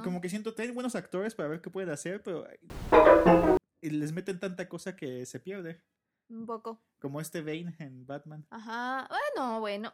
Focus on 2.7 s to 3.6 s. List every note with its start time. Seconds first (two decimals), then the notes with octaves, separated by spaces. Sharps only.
2.92 D#4 G#4 A#4 D#5 B5 D6
3.05 E4 B4 C5 D5 G#6
3.25 F3 E4 G#4 F#5 E7
3.43 D#4 F#4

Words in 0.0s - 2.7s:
como que siento, traen buenos actores para ver qué pueden hacer, pero